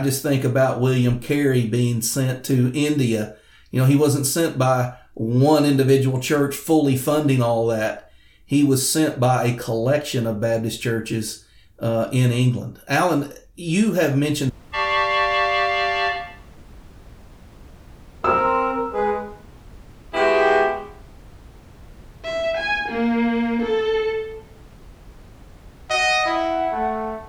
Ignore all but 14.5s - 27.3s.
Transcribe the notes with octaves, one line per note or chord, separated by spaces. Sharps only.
G4 D5 F5 A5 C#6
C4 A#4 E6
G#3 G#4 B4
G#3 B3 E4 F#4 G4
E5
G#5
A#3
A4
D#5 F#5
E4
A3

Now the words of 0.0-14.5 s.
just think about William Carey being sent to India. You know, he wasn't sent by one individual church fully funding all that. he was sent by a collection of Baptist churches uh, in England. Allen, you have mentioned